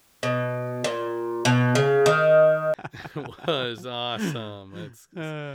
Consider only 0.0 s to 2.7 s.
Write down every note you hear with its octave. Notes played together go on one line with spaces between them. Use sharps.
B2
A#2
B2
C#3
D#3